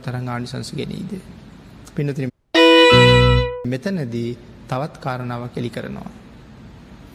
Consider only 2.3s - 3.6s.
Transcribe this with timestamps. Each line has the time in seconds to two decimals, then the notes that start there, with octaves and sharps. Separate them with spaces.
2.55 E4 B4 A#6
2.90 B1 B2 E6